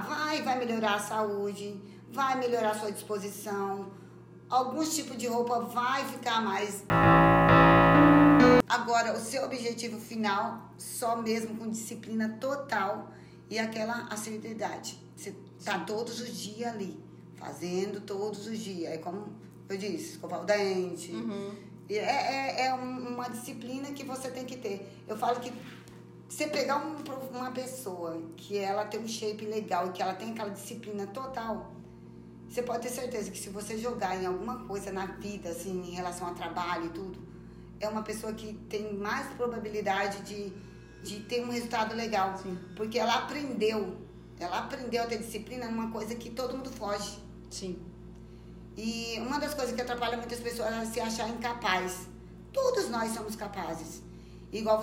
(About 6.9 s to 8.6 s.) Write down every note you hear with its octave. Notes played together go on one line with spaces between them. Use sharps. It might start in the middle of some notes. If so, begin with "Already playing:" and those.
Already playing: A1
A1
A1
D4
B3